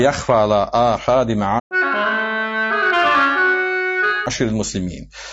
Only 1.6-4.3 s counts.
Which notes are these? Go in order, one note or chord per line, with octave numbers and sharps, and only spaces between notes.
F#4
C#4
G#3
A3
G#4
F#4
F4
D4
C#4
F#4
G#4